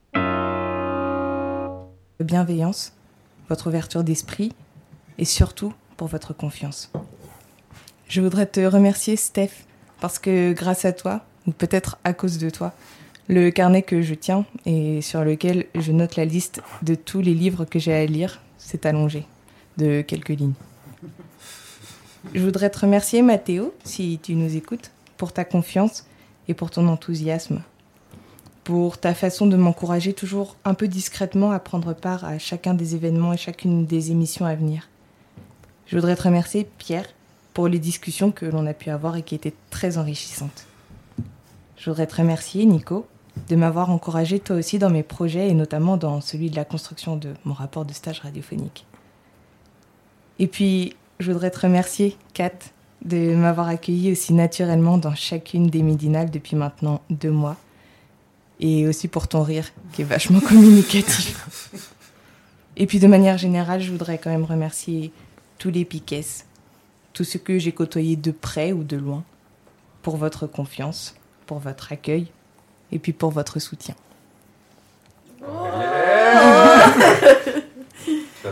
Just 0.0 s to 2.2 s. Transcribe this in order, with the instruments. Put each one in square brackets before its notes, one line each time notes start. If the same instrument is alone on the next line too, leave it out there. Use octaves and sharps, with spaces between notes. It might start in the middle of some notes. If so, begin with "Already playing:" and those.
[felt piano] F#2 [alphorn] C#4 [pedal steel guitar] D#4 F4 E5